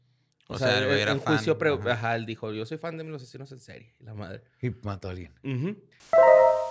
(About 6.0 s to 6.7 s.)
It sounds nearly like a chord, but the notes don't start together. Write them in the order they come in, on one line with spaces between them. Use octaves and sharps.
E5 C5 A#5 D#5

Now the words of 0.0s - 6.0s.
O, sea, güey era en fan. juicio, pre- Ajá. ajá, él dijo, yo soy fan de los asesinos en serie. Y la madre. Y mató a alguien. Ujú.